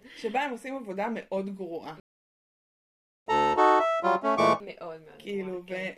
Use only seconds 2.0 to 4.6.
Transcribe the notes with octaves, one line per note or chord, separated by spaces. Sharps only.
D2 A4 A#5
D#4 F#4 A4
E5
F#3 G3 F4
A3 C#4
A#2 E3 G#3 A3 C#6 D6